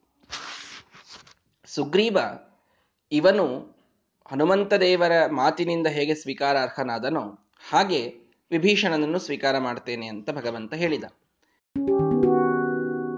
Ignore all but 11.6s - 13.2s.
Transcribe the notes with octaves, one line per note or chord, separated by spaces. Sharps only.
C#4
G4
D#3
B3
F#4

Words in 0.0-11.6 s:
ಸುಗ್ರೀವ ಇವನು ಹನುಮಂತ ದೇವರ ಮಾತಿನಿಂದ ಹೇಗೆ ಸ್ವೀಕಾರಾರ್ಹನಾದನೋ ಹಾಗೆ ವಿಭೀಷಣನನ್ನು ಸ್ವೀಕಾರ ಮಾಡ್ತೇನೆ ಅಂತ ಭಗವಂತ ಹೇಳಿದ.